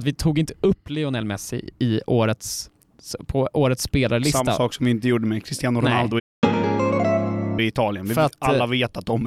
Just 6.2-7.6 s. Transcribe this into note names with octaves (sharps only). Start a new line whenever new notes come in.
G#2 F3 A#3 C#4 G#4
A#4
G#4
C5
C#5
F5
E5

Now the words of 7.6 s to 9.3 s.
i Italien. Vi, att, alla eh, vet att de